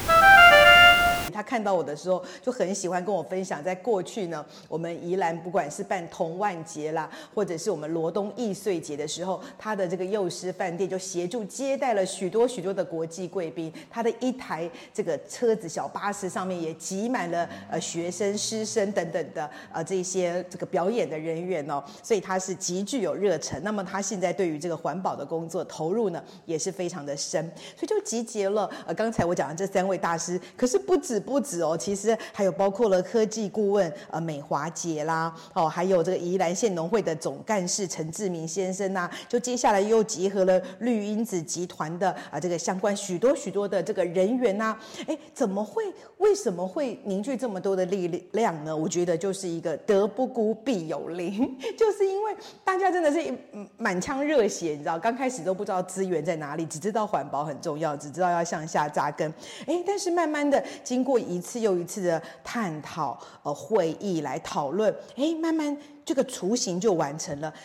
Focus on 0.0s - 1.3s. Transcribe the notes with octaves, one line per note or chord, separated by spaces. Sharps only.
E5
G5
F5
D5
F5